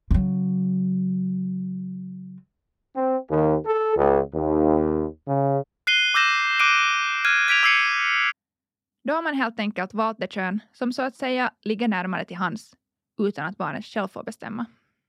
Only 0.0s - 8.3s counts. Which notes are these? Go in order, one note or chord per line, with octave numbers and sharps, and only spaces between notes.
C#3 F#3
C4
D#2
A4
C#2
D#2
C#3
F#6 C7 D#7 G7
D6 E6 G6 A#6 E7
D6 F#6 D7 D#7
F6 F#6 G#6 D#7
G#6 B6 D7 F7
D6 E6 G#6 C7 C#7 D#7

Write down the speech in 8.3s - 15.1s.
Då har man helt enkelt valt det kön som så att säga ligger närmare till hands utan att barnet själv får bestämma.